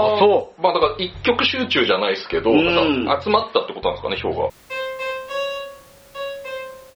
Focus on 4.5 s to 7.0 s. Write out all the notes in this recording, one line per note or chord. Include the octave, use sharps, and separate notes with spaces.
C5
C5
C#5
C#5
C5